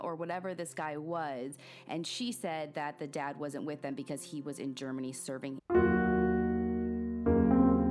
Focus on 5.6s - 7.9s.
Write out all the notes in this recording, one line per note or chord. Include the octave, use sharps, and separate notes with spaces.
F4
D#2 D#3 F#3 F#4
D#2 C#3 F#3 A#3
C4